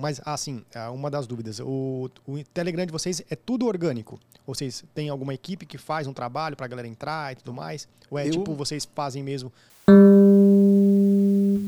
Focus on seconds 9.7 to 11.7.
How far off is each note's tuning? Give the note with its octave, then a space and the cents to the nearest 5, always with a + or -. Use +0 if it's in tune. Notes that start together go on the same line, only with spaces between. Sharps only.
G3 +25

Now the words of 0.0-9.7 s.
Mas, assim, uma das dúvidas. O, o Telegram de vocês é tudo orgânico? Ou vocês têm alguma equipe que faz um trabalho pra galera entrar e tudo mais? Ou é Eu- tipo, vocês fazem mesmo